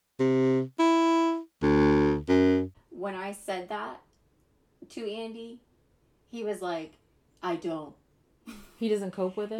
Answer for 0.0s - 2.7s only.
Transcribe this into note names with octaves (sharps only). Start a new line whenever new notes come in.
C3
E4
D2
F#2